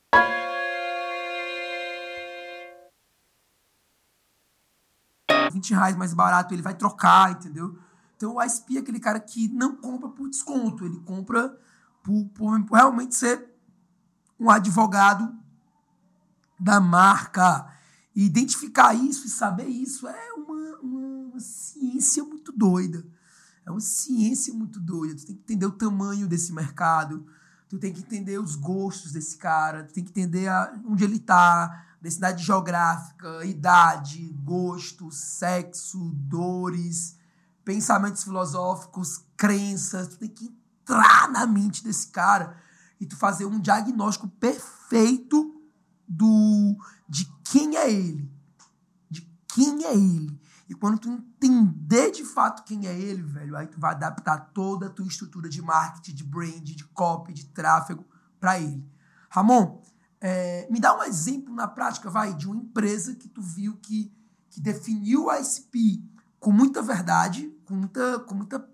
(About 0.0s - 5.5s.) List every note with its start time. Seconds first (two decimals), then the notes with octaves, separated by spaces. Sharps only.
0.13 F4 C5 C#5 F5 B5 G#6
5.30 C3 C#5 D#5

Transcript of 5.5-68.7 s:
20 reais mais barato, ele vai trocar, entendeu? Então o ISP é aquele cara que não compra por desconto, ele compra por, por, por realmente ser um advogado da marca. E identificar isso e saber isso é uma, uma, ciência muito doida. É uma ciência muito doida. Tu tem que entender o tamanho desse mercado, tu tem que entender os gostos desse cara, tu tem que entender a, onde ele está, densidade geográfica, idade, gosto, sexo, dores, pensamentos filosóficos, crenças. Tu tem que entrar na mente desse cara e tu fazer um diagnóstico perfeito do é ele. De quem é ele. E quando tu entender de fato quem é ele, velho, aí tu vai adaptar toda a tua estrutura de marketing, de brand, de copy, de tráfego para ele. Ramon, É, me dá um exemplo na prática, vai, de uma empresa que tu viu que, que definiu a ICP com muita verdade, com, muita, com, muita,